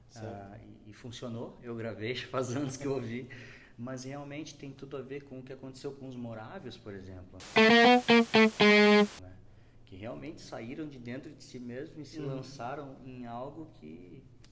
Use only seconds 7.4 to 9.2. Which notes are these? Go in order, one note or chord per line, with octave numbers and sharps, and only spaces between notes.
A3
A#3
B3
A#3
A3
G#3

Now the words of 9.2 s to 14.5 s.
né? Que realmente saíram de dentro de si mesmo e se uhum. lançaram em algo que